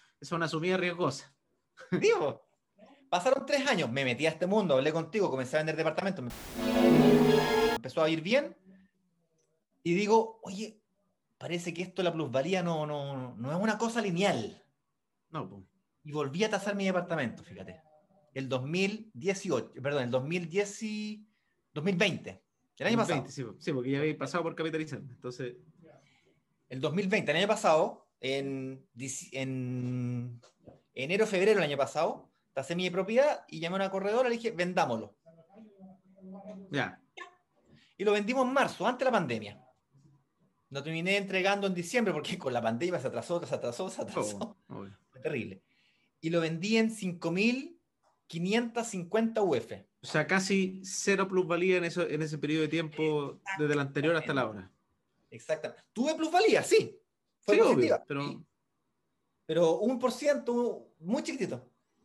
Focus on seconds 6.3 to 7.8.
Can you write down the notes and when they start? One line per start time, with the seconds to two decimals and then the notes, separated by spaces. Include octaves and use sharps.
6.53 A3 B3 F4 C#5 E5 F#5
6.87 D#3 G3 A#3 B3 G#4 D5
7.20 A4 A#4 F5 G#5 C6 G#6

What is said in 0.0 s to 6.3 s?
es una asumida riesgosa. Digo, pasaron 3 años, me metí a este mundo, hablé contigo, comencé a vender departamentos, me